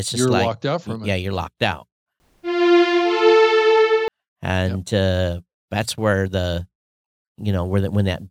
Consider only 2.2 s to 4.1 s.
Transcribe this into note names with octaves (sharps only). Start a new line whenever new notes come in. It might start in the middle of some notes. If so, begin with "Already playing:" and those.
F4
A4